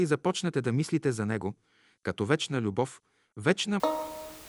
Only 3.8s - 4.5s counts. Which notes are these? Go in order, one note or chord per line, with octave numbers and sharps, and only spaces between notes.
D#4